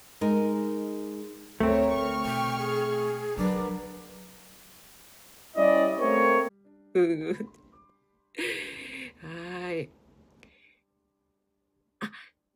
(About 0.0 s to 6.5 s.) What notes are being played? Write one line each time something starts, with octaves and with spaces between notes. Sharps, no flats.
G#3 D#4 A#4
D2 A3 A#3 C4 A#4 C#5
C#6 F6
B2 G5
G#4
F#3 D4 A#4 B4 F#5
G3 C#4 E4 D5 D#5
A3 A#3 C4 C#5